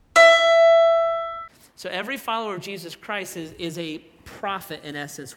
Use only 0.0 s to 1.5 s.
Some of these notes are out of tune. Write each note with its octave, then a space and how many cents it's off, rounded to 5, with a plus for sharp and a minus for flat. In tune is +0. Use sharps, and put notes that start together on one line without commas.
E5 +15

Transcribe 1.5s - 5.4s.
So every follower of Jesus Christ is, is a prophet in essence.